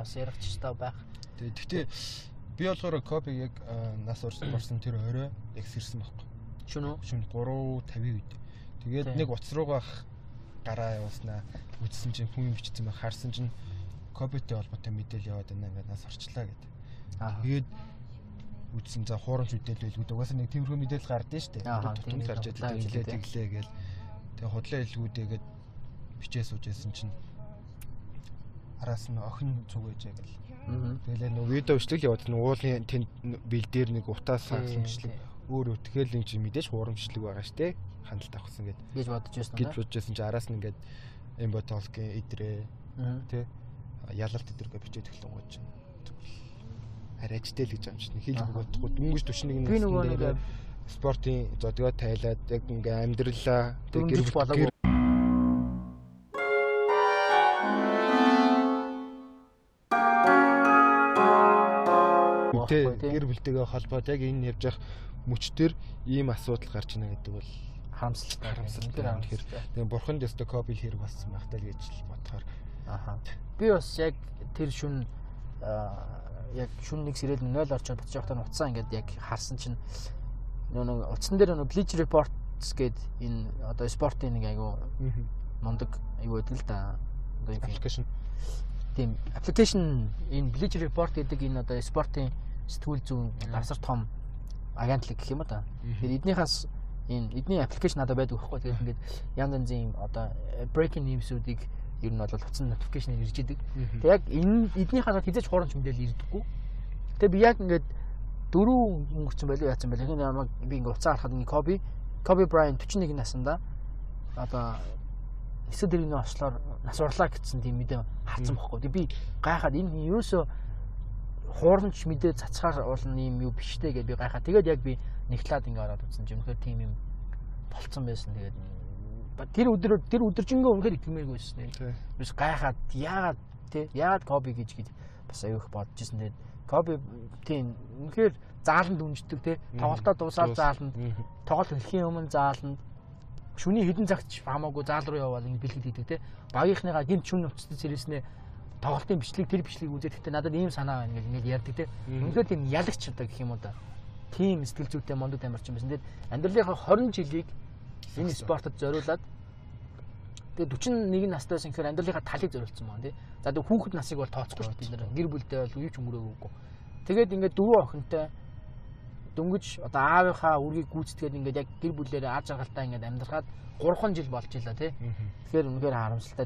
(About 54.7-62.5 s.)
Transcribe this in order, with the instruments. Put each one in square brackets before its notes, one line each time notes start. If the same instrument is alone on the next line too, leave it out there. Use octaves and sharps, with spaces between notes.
[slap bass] B1
[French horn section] G#4 [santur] C#5 F5
[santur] B4 [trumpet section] D5 G5 [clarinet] A#5
[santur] F#4 F#5 G#5
[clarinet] G#3 [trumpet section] A3 [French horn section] C4 E4 F4
[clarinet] B3 [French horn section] C4 [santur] E5
[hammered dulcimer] A#3 G4
F#3 C#4
G#4
F#3 G#3
F3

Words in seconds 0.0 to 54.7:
Бас ярих ч таа байх. Гэхдээ би болохоор Кобиг яг нас орсон орсон тэр орой яг сэрсэн байхгүй. Шүн үү? Шүн 3:50 үед. Тэгээд нэг утас руугаа гараа явуулснаа үзсэн чинь хүн юм бичсэн байх харсан чинь Кобитэй холбоотой мэдээлэл яваад байна ингээд нас орчлаа гэдэг. Тэгээд үзсэн за хуурамч мэдээлэл байлгүй угаасаа нэг тиймэрхүү мэдээлэл гардаг шүү дээ. Түн гарч ирлээ тэглээ гээл Тэгээ худлаа илгүүдээгээд бичээ суужсэн чинь араас нь охин цугээж гэл. Тэгэлээ нөгөө видео бичлэг яваад нэг уулын тэнд бэлдээр нэг утаас сагсан бичлэг өөр өтгөөл юм чи мэдээж хуурамчлаг байгаа штэ. Хандлт авахсан гэд. Гэж бодож байсан. Гэж бодож байсан чи араас нь ингээд эмботолкийн идрээ тий ялалт идргээ бичээд эхлэн гоо чинь. Арайчтэй л гэж юм чинь хэл бодохгүй дөнгөж төвшнийг нэг би нөгөө нэг спортын зодгоо тайлаад яг ингээ амьдралаа гэр